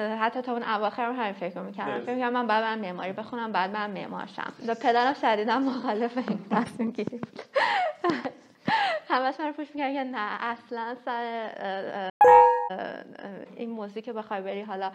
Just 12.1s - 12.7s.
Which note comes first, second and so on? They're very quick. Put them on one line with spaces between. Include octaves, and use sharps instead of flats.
G#5 B4 A#5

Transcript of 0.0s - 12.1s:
حتی تا اون اواخر هم همین فکر می‌کردم. فکر می‌کردم من بعد من معماری بخونم بعد من معمار شم و پدرم شدیدا مخالف این تصمیم گیری همش من پوش می‌کرد که نه اصلا سر